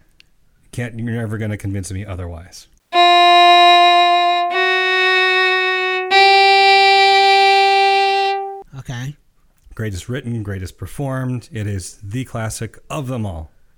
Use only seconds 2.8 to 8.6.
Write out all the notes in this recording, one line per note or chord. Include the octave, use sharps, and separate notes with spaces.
F4
F#4
G4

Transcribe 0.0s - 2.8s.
Can't you're never going to convince me otherwise.